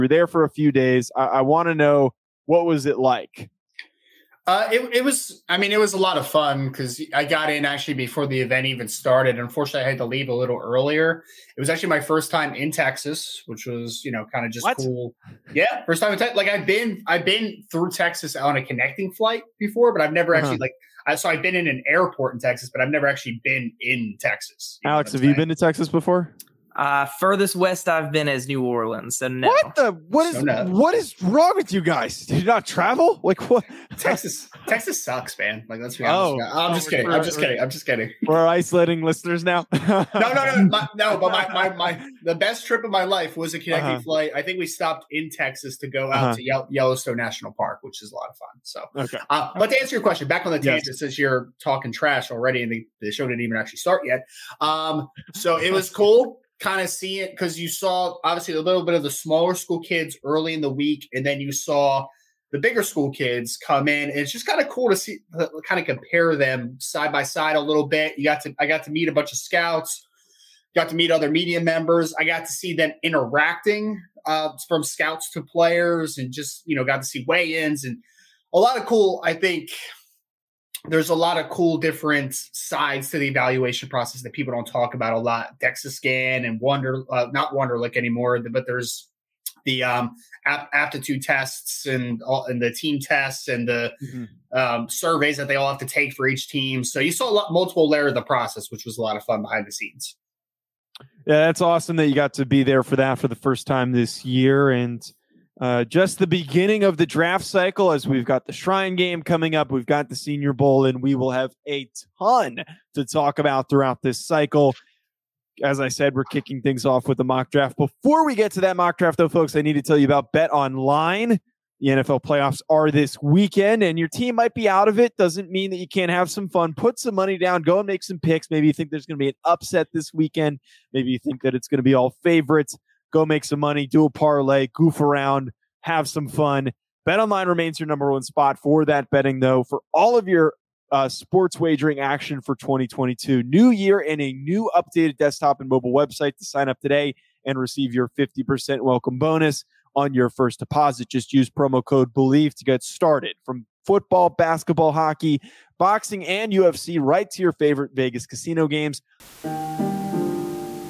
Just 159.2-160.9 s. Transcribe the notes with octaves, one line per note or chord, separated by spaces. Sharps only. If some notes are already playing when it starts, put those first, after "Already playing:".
D#3
D#3 G3
D3 F3